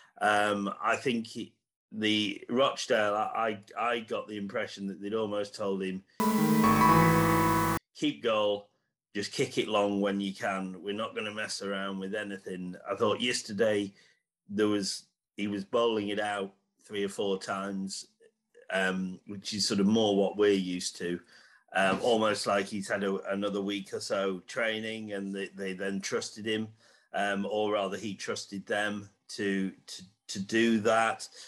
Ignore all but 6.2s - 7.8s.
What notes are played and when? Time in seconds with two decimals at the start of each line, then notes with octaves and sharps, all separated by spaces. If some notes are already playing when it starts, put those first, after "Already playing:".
Already playing: G#3 A3 B5
6.38 D#3
6.63 G#1 C#6
6.76 C#6
6.81 B5
6.89 E3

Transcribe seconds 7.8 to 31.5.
keep goal, just kick it long when you can. We're not going to mess around with anything. I thought yesterday there was he was bowling it out three or four times, um, which is sort of more what we're used to um, almost like he's had a, another week or so training and they, they then trusted him, um, or rather he trusted them to to, to do that.